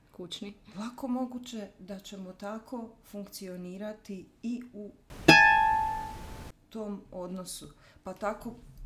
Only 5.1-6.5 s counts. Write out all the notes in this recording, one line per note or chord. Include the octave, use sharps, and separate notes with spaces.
G#5 A5